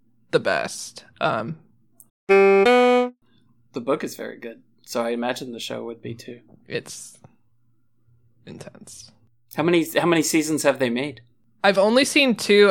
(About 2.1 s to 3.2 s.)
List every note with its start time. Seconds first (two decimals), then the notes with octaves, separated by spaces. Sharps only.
2.30 G3
2.65 B3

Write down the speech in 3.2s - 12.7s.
The book is very good, so I imagine the show would be too. it's intense. How many how many seasons have they made? I've only seen two.